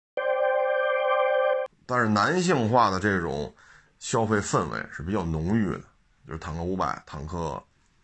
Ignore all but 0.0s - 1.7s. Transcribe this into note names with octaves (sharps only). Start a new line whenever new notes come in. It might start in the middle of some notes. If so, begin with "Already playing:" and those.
C5 D5 G5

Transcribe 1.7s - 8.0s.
但是男性化的这种消费氛围是比较浓郁的，就是坦克五百、坦克